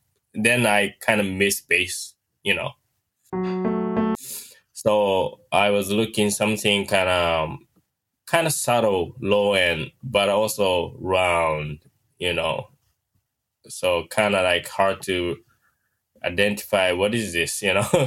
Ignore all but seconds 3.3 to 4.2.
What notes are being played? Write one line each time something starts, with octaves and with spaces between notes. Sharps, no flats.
F#3
A3
A3